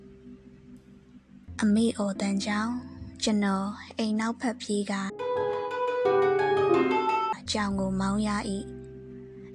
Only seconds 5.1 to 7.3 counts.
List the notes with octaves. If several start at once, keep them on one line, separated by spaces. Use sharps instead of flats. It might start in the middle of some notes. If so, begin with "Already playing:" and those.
Already playing: G#4
B4
G#4 G#5
B4
B4
B4
F#4 G4
F#4 G#4
G#4 G#5
G4
G#4 D#5
F4
C4 F#4
A4
A4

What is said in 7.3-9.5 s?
ကြောင်ကိုမောင်းရ၏